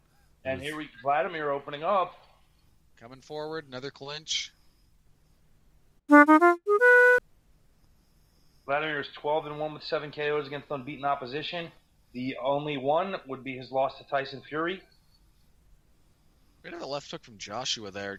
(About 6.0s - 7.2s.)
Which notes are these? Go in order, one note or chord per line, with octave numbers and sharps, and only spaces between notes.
D4
D#4
F4
G#4
B4